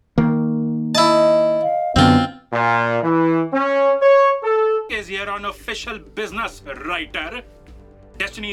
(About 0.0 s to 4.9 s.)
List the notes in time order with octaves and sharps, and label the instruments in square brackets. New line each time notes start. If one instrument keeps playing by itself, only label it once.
[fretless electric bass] D#3 A#3
[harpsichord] E4 A5 [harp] D#5
[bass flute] F5
[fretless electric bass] F#2 D3 [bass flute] B3 [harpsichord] C4 F4
[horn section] A#2
E3
C#4
C#5
A4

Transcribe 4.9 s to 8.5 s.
is here on official business, writer. Destiny